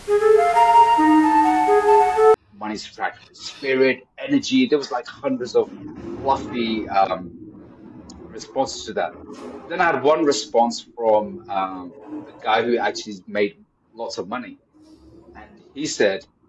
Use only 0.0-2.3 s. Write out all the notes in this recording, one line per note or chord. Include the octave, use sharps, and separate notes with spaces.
G#4
A4
F5
A#5
A#5
D#4
A5
F#5
G#4
A5
F#5
A4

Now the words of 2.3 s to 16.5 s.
money's attracted to spirit, energy. There was like hundreds of fluffy um, responses to that. Then I had one response from um, a guy who actually made lots of money. And he said,